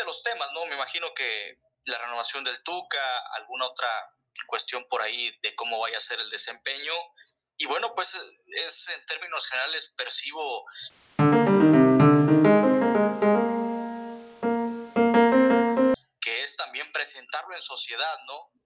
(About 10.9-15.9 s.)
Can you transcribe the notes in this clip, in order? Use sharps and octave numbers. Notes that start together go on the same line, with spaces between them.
D3
A#3
G3
D#3
C3
D3
D#3
G#3
C4
A#3
G#3
G#3
A#3
A#3
A#3
A#3
C4
A#3
C4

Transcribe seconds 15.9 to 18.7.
que es también presentarlo en sociedad, ¿no?